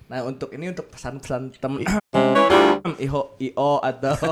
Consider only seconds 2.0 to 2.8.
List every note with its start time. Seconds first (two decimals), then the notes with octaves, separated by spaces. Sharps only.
2.14 C3 G#3 C#4
2.35 E3 C#5
2.50 D2 G3 E4 F4 G#4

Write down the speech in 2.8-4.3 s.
IO IO atau